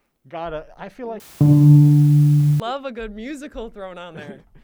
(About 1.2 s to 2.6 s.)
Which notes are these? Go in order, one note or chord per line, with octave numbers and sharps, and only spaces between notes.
D3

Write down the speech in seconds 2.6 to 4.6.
Love a good musical thrown on there.